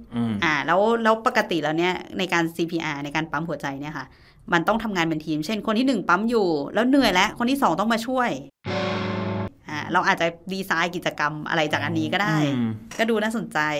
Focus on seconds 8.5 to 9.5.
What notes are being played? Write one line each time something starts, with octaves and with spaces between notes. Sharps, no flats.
G#2 F#3 G4 D5 F#5